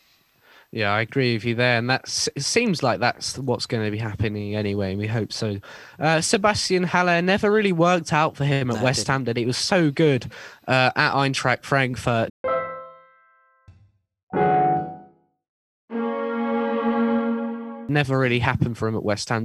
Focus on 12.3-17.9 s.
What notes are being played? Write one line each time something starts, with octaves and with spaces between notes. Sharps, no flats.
C5 E5
G1 E3 F#3 C#4 G#4 F#5
A#3 C#4